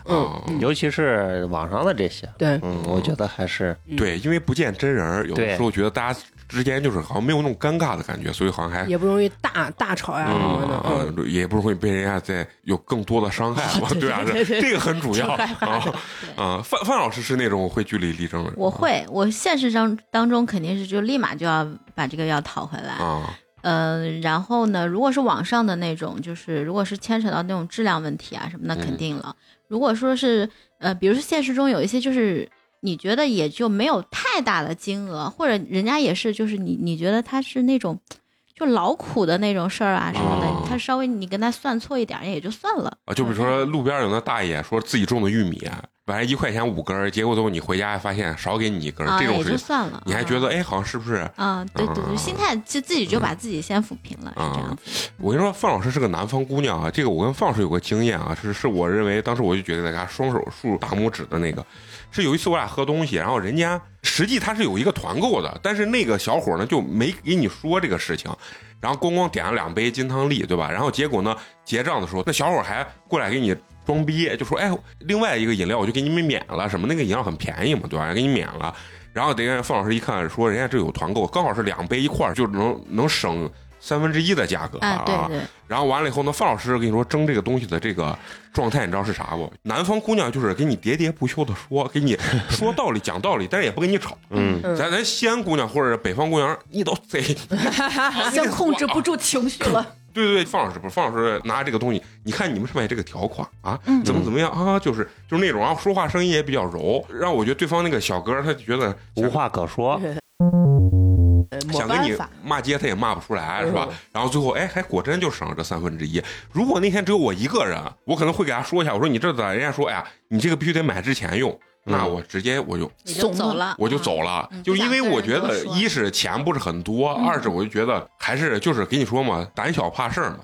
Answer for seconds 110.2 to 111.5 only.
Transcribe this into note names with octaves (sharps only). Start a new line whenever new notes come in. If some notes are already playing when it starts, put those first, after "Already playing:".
F3
F3
C#3
F#2
F#2
F2